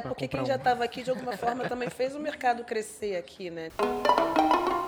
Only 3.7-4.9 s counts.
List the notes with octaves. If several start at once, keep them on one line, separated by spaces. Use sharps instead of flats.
G#3 B3
D5 B5
E3
D#4 G5
F4 B5
F4 F#4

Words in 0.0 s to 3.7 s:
porque quem já estava aqui, de alguma forma, também fez o mercado crescer aqui, né?